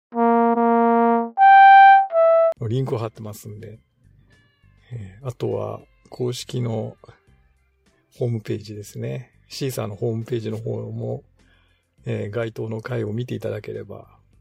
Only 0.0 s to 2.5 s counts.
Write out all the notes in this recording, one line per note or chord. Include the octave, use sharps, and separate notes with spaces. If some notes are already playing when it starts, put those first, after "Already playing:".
A#3
A#3
G5
E5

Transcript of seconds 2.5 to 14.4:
のリンクを貼ってますんで、えーあとは公式のホームページですね。シーサーのホームページの方も、えー該当の回を見ていただければ、